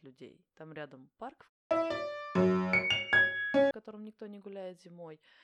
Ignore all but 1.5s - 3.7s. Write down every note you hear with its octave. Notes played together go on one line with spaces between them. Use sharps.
E4
D5
F#2
C#7
F7
G#6
C#4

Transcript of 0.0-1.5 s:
людей. Там рядом парк, в